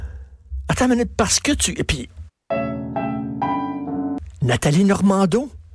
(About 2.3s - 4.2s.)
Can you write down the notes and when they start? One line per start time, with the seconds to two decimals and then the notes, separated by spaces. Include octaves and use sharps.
2.50 E1 D2 C#3 C#5 E5
2.96 E1 D2 C#3 E5 G5
3.42 G1 F#2 D3 G5 B5
3.87 G1 F#2 D3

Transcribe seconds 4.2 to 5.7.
Nathalie Normando,